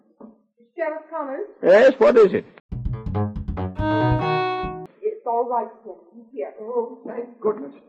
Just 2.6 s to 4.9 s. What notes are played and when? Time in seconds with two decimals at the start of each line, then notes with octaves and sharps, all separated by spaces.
2.72 B2
2.85 B2
2.93 A2
3.06 F#2
3.14 G#2
3.36 E2
3.48 E2
3.57 F#2
3.78 G#2 D#4
3.90 A2
4.00 B2
4.11 C#3
4.21 D#3 F#4
4.63 E3